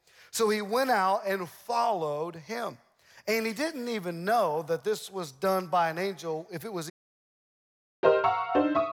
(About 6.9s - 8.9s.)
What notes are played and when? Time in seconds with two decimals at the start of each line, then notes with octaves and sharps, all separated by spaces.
8.03 G4 A#4 C5 D#5 C6 F6
8.24 F5 F#5 A#5 C#6 E6
8.55 D4 D#4 C5
8.75 E5 C#6 D#6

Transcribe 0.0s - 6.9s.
So he went out and followed him. And he didn't even know that this was done by an angel, if it was